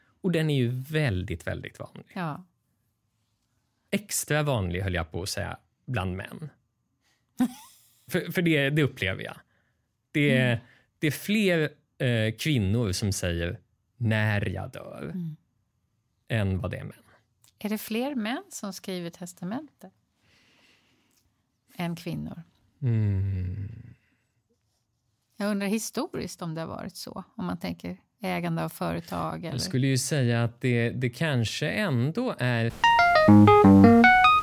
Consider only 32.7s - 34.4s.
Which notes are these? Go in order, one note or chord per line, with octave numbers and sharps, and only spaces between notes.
A#5
F5
D#5
G#2
G#4
G2
A#3
F#5
D#6